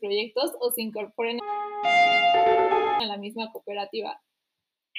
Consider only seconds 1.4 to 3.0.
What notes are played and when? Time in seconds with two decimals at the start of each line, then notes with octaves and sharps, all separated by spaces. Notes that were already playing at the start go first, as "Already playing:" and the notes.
Already playing: G#4 G#5
1.85 F5
2.34 A4 A5
2.46 A4 A5
2.58 A4 A5
2.71 G#4 G#5